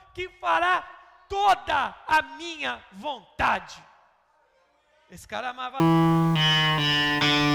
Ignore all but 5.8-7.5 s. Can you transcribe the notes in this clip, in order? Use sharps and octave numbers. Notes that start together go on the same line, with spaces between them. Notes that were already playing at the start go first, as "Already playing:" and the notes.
Already playing: E3
D#3
D3
D3